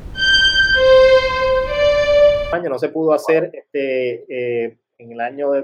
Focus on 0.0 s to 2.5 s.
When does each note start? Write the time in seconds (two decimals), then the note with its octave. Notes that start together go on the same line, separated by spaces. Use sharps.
0.20 G6
0.78 C5
1.70 D5